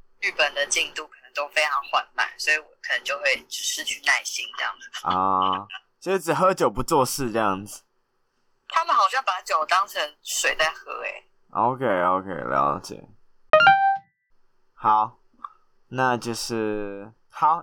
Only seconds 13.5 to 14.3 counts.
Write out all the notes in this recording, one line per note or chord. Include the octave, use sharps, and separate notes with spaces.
D#5
F6
G5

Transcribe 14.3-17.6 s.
好，那就是好。